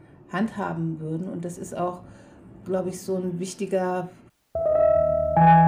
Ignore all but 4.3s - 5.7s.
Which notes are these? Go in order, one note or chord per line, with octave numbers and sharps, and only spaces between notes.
D#2 E5
D#5
E5
D#2
E3 G#5